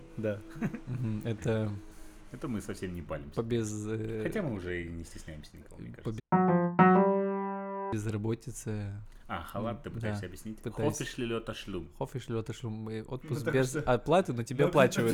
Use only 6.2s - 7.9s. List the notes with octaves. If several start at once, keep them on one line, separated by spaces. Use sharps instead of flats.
F#3
F3
F#3
G3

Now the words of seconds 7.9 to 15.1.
безработице. А, халат ты Да, пытаешься объяснить? пытаюсь. Хофиш ли лёта шлюм? Хофиш лёта шлюм. Отпуск Ну, без что- оплаты, но тебе Ну, оплачивают.